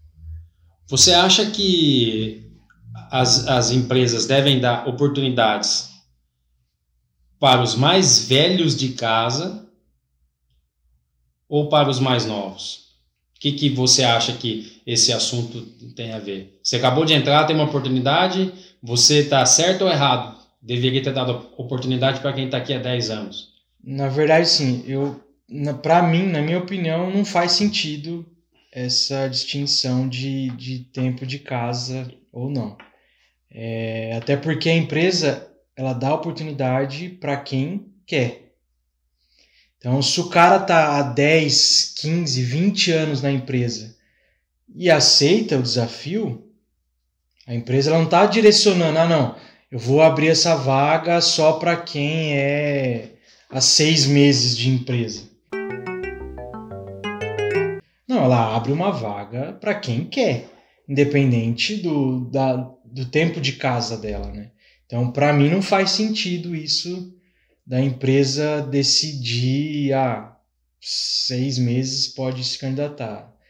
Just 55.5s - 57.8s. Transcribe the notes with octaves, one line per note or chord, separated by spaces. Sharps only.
A3 G4
B2 F#4
F#3 F#4
C2 G4
C2
B2
A3
G2
G2
G#3 G#4
G#2 A4
G#2 G#4
F#4
E3 G4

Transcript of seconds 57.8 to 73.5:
Não, ela abre uma vaga para quem quer, independente do, da, do tempo de casa dela, né? Então, para mim, não faz sentido isso da empresa decidir, ah, seis meses pode se candidatar.